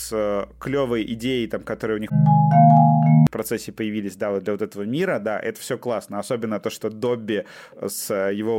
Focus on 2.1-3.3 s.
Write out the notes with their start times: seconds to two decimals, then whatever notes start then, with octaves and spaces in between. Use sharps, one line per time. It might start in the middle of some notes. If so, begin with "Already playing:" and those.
Already playing: C3 D#3 G#3
2.26 G#5
2.51 D#3 A#3 F5
2.70 G#5
2.77 G5
3.03 D#3 A#3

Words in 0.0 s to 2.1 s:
э, клевые идеи, там, которые у них